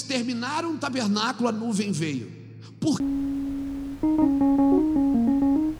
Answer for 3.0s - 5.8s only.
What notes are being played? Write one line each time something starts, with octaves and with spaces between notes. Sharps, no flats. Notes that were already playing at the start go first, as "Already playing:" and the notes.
Already playing: C#4
D#4
D#4
C#4
C#4
C#4
F#4
D#4
C#4
A#3
C#4
C#4
D#4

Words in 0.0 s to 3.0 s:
terminaram o tabernáculo, a nuvem veio. Por